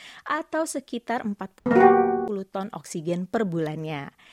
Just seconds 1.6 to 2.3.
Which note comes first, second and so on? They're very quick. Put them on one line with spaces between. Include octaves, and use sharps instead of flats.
B3 A#3 F#4 G4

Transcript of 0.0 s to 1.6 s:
atau sekitar 40